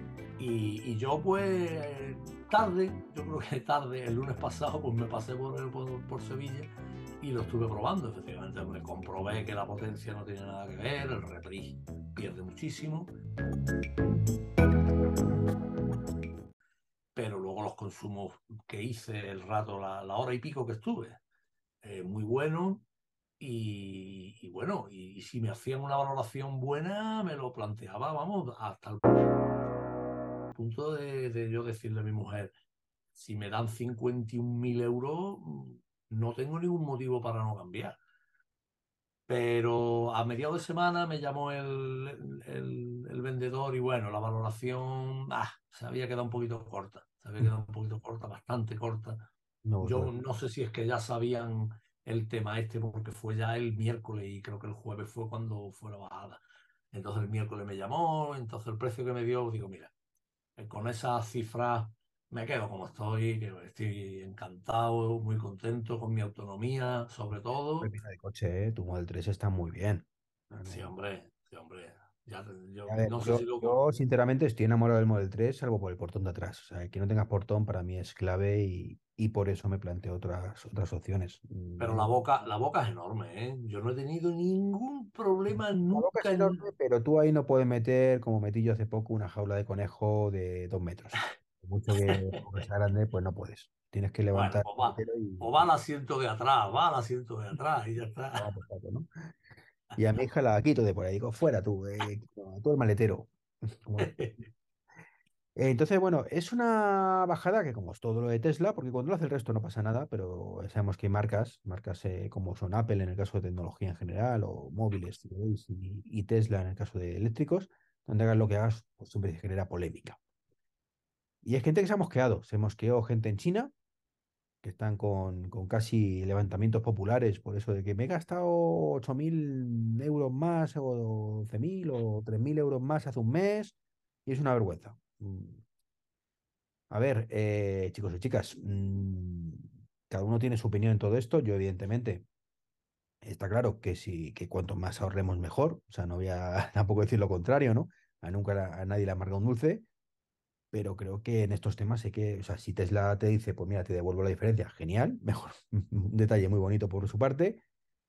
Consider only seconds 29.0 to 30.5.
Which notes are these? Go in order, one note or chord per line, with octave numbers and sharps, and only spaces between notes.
B1 B2 G#3 C#4 F4